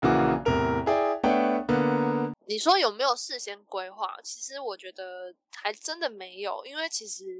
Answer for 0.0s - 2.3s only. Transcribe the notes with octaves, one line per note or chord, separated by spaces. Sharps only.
A#1 C#3 E3 A#3 F#4 D6
E2 A2 C3 A#4 F7
E4 G#4 D5 G5
A3 B3 D4 C#5 F#5 G5
D3 A#3 B3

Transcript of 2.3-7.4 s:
你说有没有事先规划？其实我觉得还真的没有，因为其实